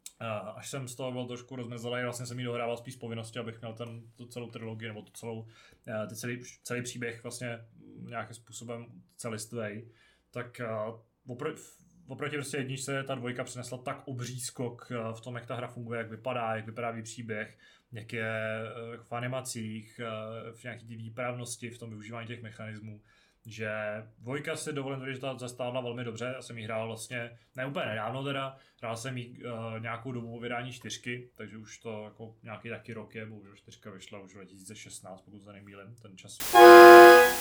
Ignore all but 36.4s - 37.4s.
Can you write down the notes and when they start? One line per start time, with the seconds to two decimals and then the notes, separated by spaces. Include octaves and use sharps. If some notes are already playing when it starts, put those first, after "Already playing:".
36.55 B3 F4 G#5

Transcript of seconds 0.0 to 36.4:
Až jsem z toho byl trošku rozmrzelý, vlastně jsem jí dohrával spíš z povinnosti, abych měl ten, tu celou trilogii, nebo tu celou, eh, ten celý, celý příběh vlastně nějakým způsobem celistvej, tak eh, opro, oproti prostě jedničce ta dvojka přinesla tak obří skok eh, v tom, jak ta hra funguje, jak vypadá, jak vypráví příběh, jak je v animacích, v nějaké výpravnosti, v tom využívání těch mechanismů, že dvojka si dovolím tvrdit, že ta zastávla velmi dobře, já jsem jí hrál vlastně, ne úplně nedávno teda, hrál jsem jí uh, nějakou dobu vydání čtyřky, takže už to jako nějaký taky rok je, bohužel čtyřka vyšla už v 2016, pokud se nemýlím, ten čas